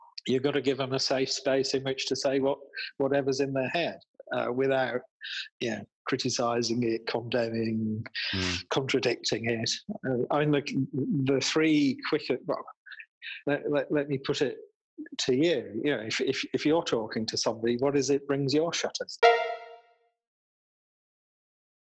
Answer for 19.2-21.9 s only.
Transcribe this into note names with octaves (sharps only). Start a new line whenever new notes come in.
A#4 E5 F5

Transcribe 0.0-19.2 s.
you've got to give them a safe space in which to say what whatever's in their head uh, without, yeah, criticizing it, condemning, mm. contradicting it. Uh, I mean, the, the three quick, well, let, let, let, me put it to you. You know, if, if, if you're talking to somebody, what is it brings your shutters